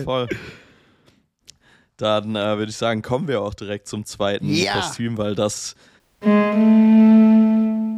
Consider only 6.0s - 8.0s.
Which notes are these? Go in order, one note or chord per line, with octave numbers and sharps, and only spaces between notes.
G#3
A3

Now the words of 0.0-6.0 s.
Ja, voll. Dann äh, würde ich sagen, kommen wir auch direkt zum zweiten ja. Kostüm, weil das